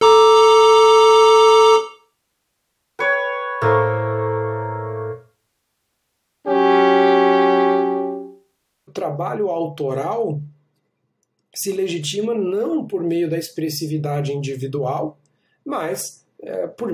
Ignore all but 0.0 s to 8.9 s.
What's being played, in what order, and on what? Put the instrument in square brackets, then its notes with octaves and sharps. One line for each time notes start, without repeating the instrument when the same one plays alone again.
[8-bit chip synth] A4 A#5 D6
[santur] B4 C#5 [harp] G5
[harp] A2 C5 D#5 [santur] A3 A#3
[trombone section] F#3 C#4 G4